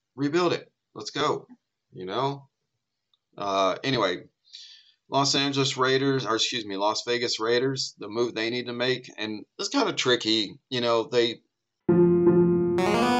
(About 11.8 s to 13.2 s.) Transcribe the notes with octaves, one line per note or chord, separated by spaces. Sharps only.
F3
F3
F#3
G#3
A#3
B3